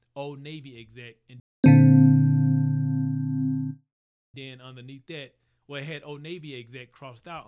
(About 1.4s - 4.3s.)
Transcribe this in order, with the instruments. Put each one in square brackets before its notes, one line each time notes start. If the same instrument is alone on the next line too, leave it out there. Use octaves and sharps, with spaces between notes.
[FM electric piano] A#2 D3 C4